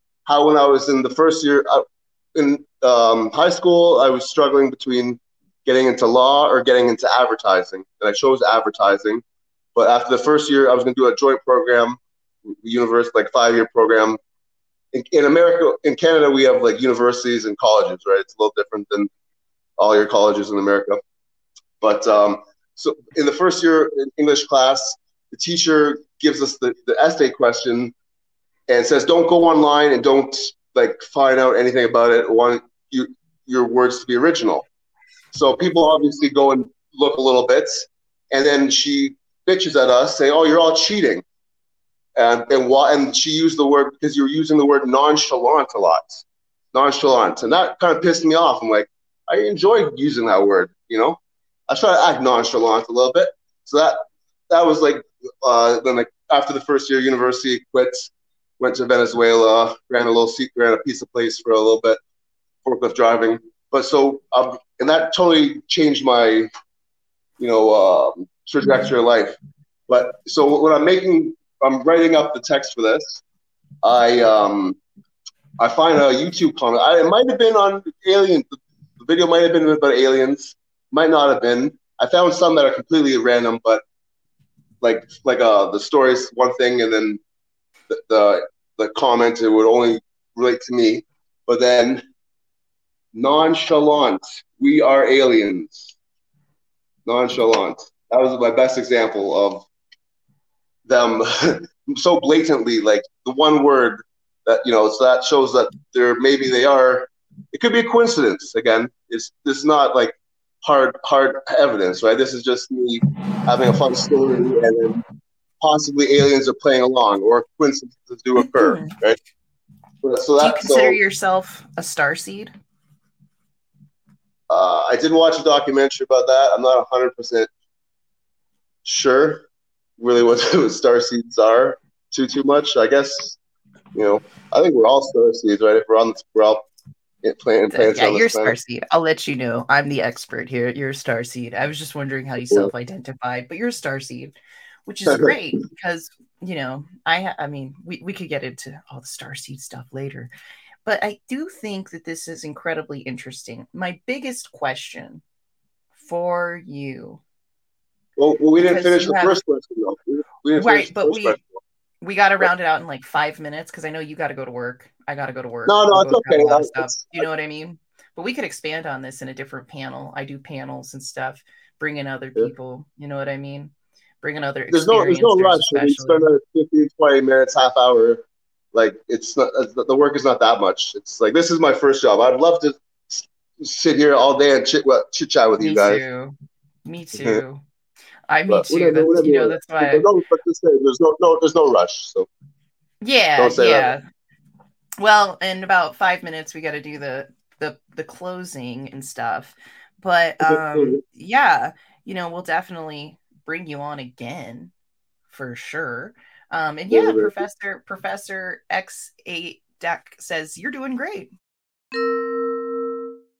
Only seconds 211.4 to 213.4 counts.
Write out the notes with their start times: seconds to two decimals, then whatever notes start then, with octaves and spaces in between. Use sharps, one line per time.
211.92 C4 A#4 E6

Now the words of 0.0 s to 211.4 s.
how when I was in the first year uh, in um, high school, I was struggling between getting into law or getting into advertising, and I chose advertising. But after the first year, I was going to do a joint program, university like five year program. In, in America, in Canada, we have like universities and colleges, right? It's a little different than all your colleges in America. But um, so in the first year in English class, the teacher gives us the, the essay question and says, don't go online and don't like find out anything about it. I want you, your words to be original. So people obviously go and look a little bit, and then she bitches at us, say, "Oh, you're all cheating," and and why? And she used the word because you're using the word nonchalant a lot, nonchalant, and that kind of pissed me off. I'm like, I enjoy using that word, you know. I try to act nonchalant a little bit. So that that was like uh, then like after the first year of university, quit, went to Venezuela, ran a little ran a pizza place for a little bit, forklift driving. But so um, and that totally changed my, you know, um trajectory of life. But so when I'm making, I'm writing up the text for this. I um, I find a YouTube comment. I, it might have been on alien. The video might have been about aliens. Might not have been. I found some that are completely random, but like like uh the stories one thing, and then the the, the comment it would only relate to me. But then nonchalant, we are aliens. Nonchalant. That was my best example of them so blatantly like the one word that you know so that shows that there maybe they are it could be a coincidence again it's this is not like hard hard evidence right this is just me having a fun story and then possibly aliens are playing along or coincidences do occur mm-hmm. right so that, do you consider so, yourself a star seed uh, i did watch a documentary about that i'm not 100% sure really what star seeds are too too much. I guess you know. I think we're all star seeds, right? If we're on the we're all playing playing. Yeah, you're star seed. I'll let you know. I'm the expert here. You're a star seed. I was just wondering how you self-identified, but you're a star seed, which is great because you know I I mean we we could get into all the star seed stuff later. But I do think that this is incredibly interesting. My biggest question for you well, well we didn't finish the have, first question though. We, right, but we question. we got to round it out in like five minutes because I know you got to go to work. I got to go to work. No, no, it's okay. It's, you know what I mean? But we could expand on this in a different panel. I do panels and stuff, bring in other people. You know what I mean? Bring in other. There's no, there's no rush. We spend a 15, 20 minutes, half hour. Like it's not the work is not that much. It's like this is my first job. I'd love to sit here all day and chit chit chat with Me you guys. Me too. Me too. I mean, too. Whatever, whatever, you know, that's why. No, but say, there's no, no, there's no rush. So yeah, yeah. That. Well, in about five minutes, we got to do the the the closing and stuff. But um, yeah, you know, we'll definitely bring you on again for sure. Um, and yeah, Professor Professor X eight Deck says you're doing great.